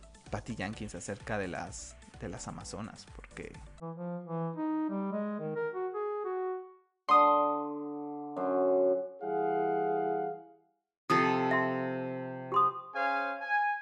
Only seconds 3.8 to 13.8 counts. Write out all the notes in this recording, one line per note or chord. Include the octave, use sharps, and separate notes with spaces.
E3
F3
E3
D#4
G3
G#3
D#3
A#4
F#4
G#4
F#4
D3 C6 D#6
F#2 C5
E3 G3 E4 G#4 F5 F#5
C3 F3 A4 D#6
E5 C6
G4 C6 D#6
C#4 G#4 C5 F5 G#5
G#5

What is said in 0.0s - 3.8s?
Patty Jenkins acerca de las, de las Amazonas, porque